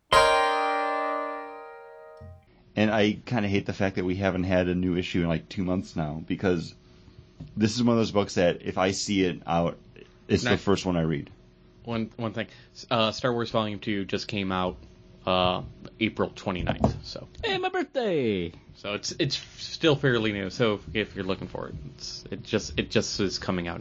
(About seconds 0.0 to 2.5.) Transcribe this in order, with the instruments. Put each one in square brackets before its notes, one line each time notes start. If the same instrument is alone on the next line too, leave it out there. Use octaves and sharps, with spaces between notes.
[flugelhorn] D4 [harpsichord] A#4 C#5 F5 [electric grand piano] D#5 [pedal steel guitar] G5 C6